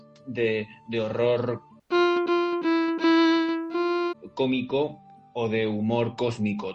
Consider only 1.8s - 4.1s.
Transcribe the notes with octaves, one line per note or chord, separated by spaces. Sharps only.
F4
F4
E4
E4
F4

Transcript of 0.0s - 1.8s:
de, de horror